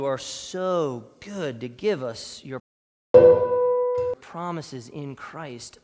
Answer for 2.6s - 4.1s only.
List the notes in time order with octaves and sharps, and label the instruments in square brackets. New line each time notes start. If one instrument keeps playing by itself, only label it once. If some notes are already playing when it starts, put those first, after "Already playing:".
[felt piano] B4